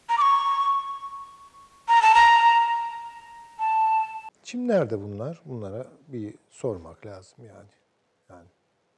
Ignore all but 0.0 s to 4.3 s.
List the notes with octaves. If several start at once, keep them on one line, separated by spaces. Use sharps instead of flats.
A#5
D6
C#6
A#5
A5
A#5
A5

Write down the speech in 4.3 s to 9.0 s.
Şimdi nerede bunlar? Bunlara bir sormak lazım yani. Yani